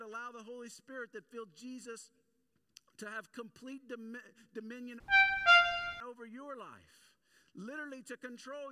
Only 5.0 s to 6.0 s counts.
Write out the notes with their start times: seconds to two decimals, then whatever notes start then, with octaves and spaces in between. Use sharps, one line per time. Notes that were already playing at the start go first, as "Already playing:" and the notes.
5.10 G5
5.47 F5